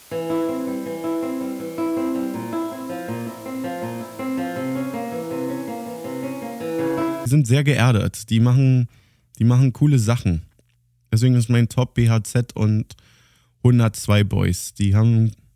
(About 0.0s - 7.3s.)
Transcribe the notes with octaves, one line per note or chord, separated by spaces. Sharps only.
E3
E4
C4
G3
E3
E4
C4
G3
E3
E4
C4
G3
A#2
E4
C4
F3
A#2
E4
C4
F3
A#2
E4
C4
F3
C3
C#4
A#3
E3
C3
C#4
A#3
E3
C3
C#4
A#3
E3
C#3
E4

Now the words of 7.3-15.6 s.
sind sehr geerdet. Die machen, die machen coole Sachen. Deswegen ist mein Top BHZ und 102 Boys. Die haben,